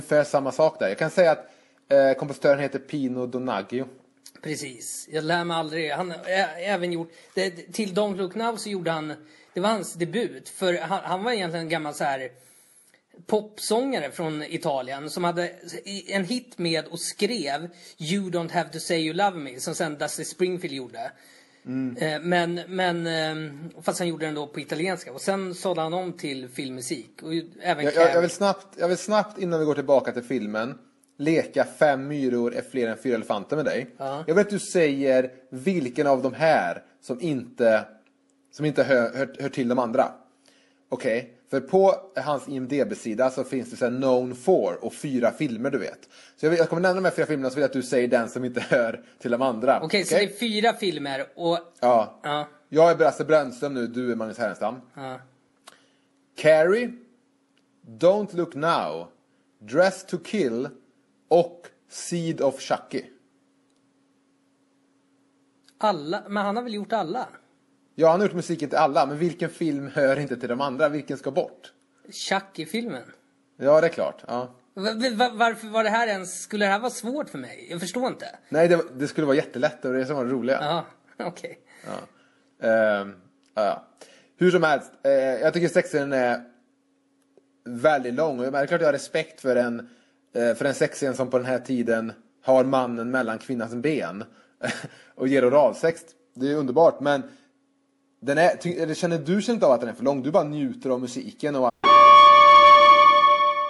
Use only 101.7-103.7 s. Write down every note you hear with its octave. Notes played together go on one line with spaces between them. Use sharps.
D5 C#6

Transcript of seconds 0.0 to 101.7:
ungefär samma sak där. Jag kan säga att eh, kompositören heter Pino Donaggio. Precis. Jag lär mig aldrig. Han har även gjort... Det, till Don't Look Now så gjorde han... Det var hans debut. För han, han var egentligen en gammal så här popsångare från Italien som hade en hit med och skrev You don't have to say you love me som sen Dusty Springfield gjorde. Mm. Men, men, ehm, fast han gjorde den då på italienska och sen sålde han om till filmmusik. Och även jag, jag, jag, vill snabbt, jag vill snabbt innan vi går tillbaka till filmen leka fem myror är fler än fyra elefanter med dig. Ja. Jag vill att du säger vilken av de här som inte, som inte hör, hör, hör till de andra. Okej, okay. För på hans IMDB-sida så finns det så known for och fyra filmer du vet. Så jag, vill, jag kommer nämna de här fyra filmerna så vill jag att du säger den som inte hör till de andra. Okej, okay, okay? så det är fyra filmer och... Ja. ja. Jag är Brasse Brännström nu, du är Magnus Härenstam. Ja. Carrie, Don't Look Now, Dress to Kill och Seed of Chucky. Alla? Men han har väl gjort alla? Ja, han har gjort musiken till alla. Men vilken film hör inte till de andra? Vilken ska bort? Chucky-filmen. Ja, det är klart. Ja. Varför var det här ens... Skulle det här vara svårt för mig? Jag förstår inte. Nej, det, det skulle vara jättelätt och det är som var det roliga. Ja, okej. Okay. Ja. Uh, ja. Hur som helst, uh, jag tycker sexscenen är väldigt lång. Och det är klart jag har respekt för en Eh, för en sexscen som på den här tiden har mannen mellan kvinnans ben och ger oralsex. Det är underbart men den är, eller känner du inte av att den är för lång? Du bara njuter av musiken och